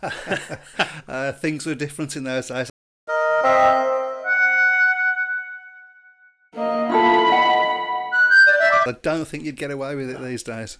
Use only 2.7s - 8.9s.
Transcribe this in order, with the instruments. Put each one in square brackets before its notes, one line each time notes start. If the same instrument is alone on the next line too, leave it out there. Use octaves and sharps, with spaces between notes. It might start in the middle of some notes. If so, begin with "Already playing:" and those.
[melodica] A#4 D#5
[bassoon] C4 [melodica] D#5 E5
[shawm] F#5
[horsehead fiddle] A#3 D#5
[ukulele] E4 F4 A4 [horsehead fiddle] B5
[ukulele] D#5 F#5
[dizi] F#6
G6
D5
E5
D6